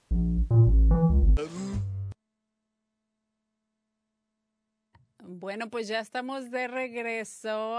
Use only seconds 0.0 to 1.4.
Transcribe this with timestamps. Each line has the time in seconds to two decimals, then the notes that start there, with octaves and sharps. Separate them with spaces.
0.11 A#1
0.51 A#2
0.66 A1
0.91 E3
1.09 C#2
1.22 G#1